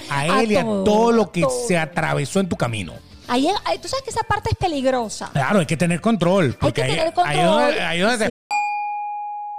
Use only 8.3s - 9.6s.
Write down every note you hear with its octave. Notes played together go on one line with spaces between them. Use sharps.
G#5